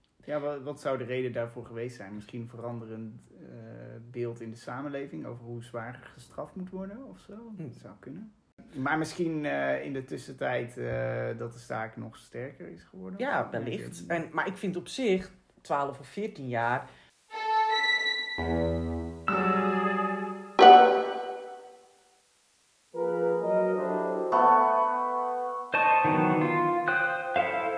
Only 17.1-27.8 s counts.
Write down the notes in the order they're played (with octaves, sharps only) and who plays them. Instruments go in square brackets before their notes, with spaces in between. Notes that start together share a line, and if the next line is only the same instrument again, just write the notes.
[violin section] A4
B6
[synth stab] E2
[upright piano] F#3 G3 [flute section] G#4 D5 [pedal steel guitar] E6
[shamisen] G4 B4 F#5
[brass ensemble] F3 A#3 G#4 A#4 B4
F#3 A#4 D#5
F#3 D4 E4 G4 A4 C5
[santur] A3 B3
[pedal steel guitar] C5 D5 D#5 A5 C#6
D#3 E3 F#3 B3
F4
C5 G5 D#6 F#6
E4 A4 C5 F5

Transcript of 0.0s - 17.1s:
Ja, wat, wat zou de reden daarvoor geweest zijn? Misschien een veranderend eh, beeld in de samenleving over hoe zwaar gestraft moet worden of zo? Hm. Dat zou kunnen. Maar misschien eh, in de tussentijd eh, dat de zaak nog sterker is geworden? Ja, wellicht. En, maar ik vind op zich 12 of 14 jaar